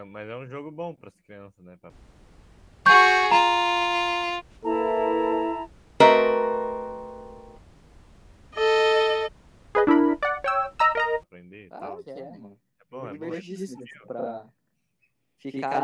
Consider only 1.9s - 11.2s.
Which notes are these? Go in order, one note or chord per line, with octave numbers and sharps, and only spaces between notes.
F#4 G#4 C#6 G6
F4 A#5
A#3 E4 A4 B4 A5 A#5
A3 C4 F#4 A#4 B4 D#5
A4 D#5
G#4 B4 D#5
D4 E4 A#4 B5
D5 F#5
C#5 G5 E6
D#5 A#5 E6
A#4 D#5 A#5